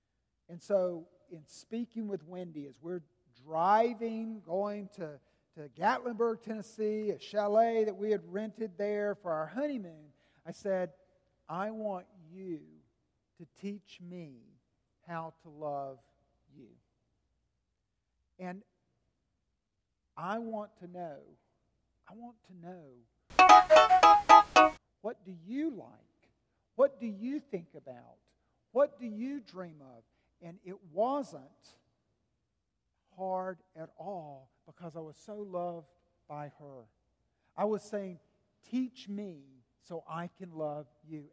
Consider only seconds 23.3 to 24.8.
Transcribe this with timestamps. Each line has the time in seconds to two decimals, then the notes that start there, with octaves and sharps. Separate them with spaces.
23.39 F#4
23.49 E4 G#4 F#5
23.70 D#5
23.76 F#4 A4
23.89 F#5
24.03 E4 G#4
24.10 G#5
24.29 E4 G#4 A5
24.56 D#4 F#4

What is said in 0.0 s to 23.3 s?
And so, in speaking with Wendy, as we're driving, going to, to Gatlinburg, Tennessee, a chalet that we had rented there for our honeymoon, I said, I want you to teach me how to love you. And I want to know, I want to know,